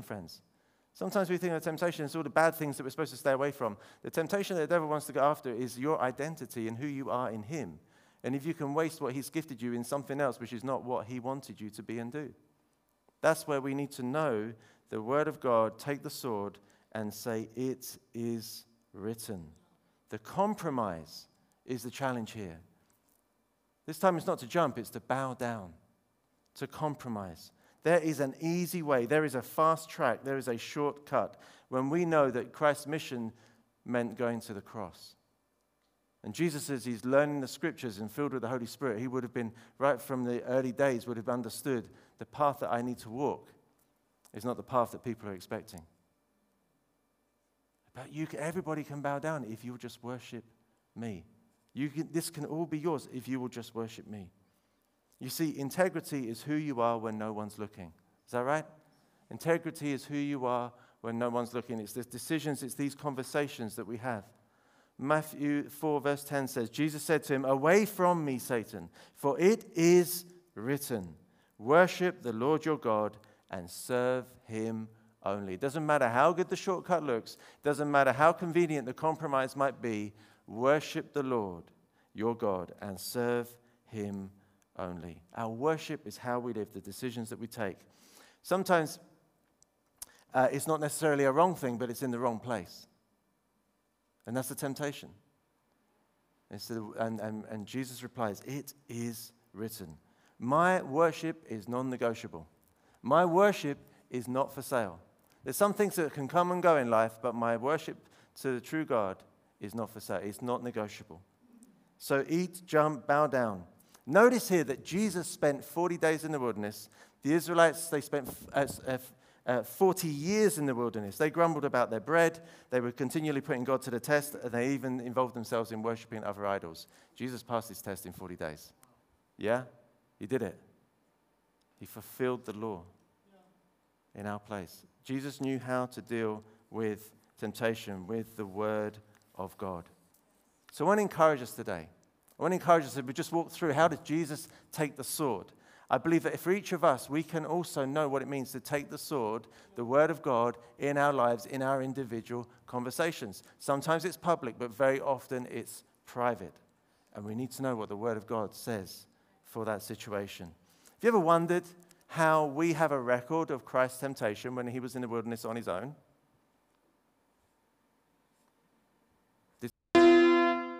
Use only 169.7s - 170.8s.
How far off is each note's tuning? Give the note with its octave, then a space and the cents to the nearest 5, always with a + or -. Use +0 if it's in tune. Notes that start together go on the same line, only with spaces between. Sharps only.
C4 -45 F4 -35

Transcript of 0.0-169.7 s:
friends. Sometimes we think of temptation as all the bad things that we're supposed to stay away from. The temptation that the devil wants to go after is your identity and who you are in him. And if you can waste what he's gifted you in something else which is not what he wanted you to be and do. That's where we need to know the word of God, take the sword, and say, It is written. The compromise is the challenge here. This time it's not to jump, it's to bow down, to compromise. There is an easy way, there is a fast track, there is a shortcut when we know that Christ's mission meant going to the cross. And Jesus, as he's learning the scriptures and filled with the Holy Spirit, he would have been, right from the early days, would have understood the path that I need to walk is not the path that people are expecting. But you, everybody can bow down if you will just worship me. You can, this can all be yours if you will just worship me. You see, integrity is who you are when no one's looking. Is that right? Integrity is who you are when no one's looking. It's the decisions, it's these conversations that we have. Matthew 4, verse 10 says, Jesus said to him, Away from me, Satan, for it is written, Worship the Lord your God and serve him only. It doesn't matter how good the shortcut looks, it doesn't matter how convenient the compromise might be. Worship the Lord your God and serve him only. Our worship is how we live, the decisions that we take. Sometimes uh, it's not necessarily a wrong thing, but it's in the wrong place. And that's the temptation. The, and, and, and Jesus replies, It is written. My worship is non negotiable. My worship is not for sale. There's some things that can come and go in life, but my worship to the true God is not for sale. It's not negotiable. So eat, jump, bow down. Notice here that Jesus spent 40 days in the wilderness. The Israelites, they spent uh, uh, uh, 40 years in the wilderness. They grumbled about their bread. They were continually putting God to the test. And they even involved themselves in worshiping other idols. Jesus passed his test in 40 days. Yeah? He did it. He fulfilled the law in our place. Jesus knew how to deal with temptation with the word of God. So I want to encourage us today. I want to encourage us that we just walk through how did Jesus take the sword? I believe that for each of us, we can also know what it means to take the sword, the word of God, in our lives, in our individual conversations. Sometimes it's public, but very often it's private. And we need to know what the word of God says for that situation. Have you ever wondered how we have a record of Christ's temptation when he was in the wilderness on his own? Did